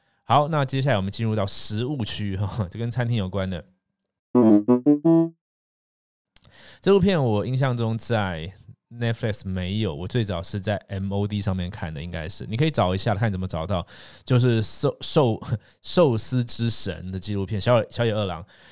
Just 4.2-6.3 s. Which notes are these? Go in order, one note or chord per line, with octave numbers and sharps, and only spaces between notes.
B2
A2
G#2
B2
D3
E3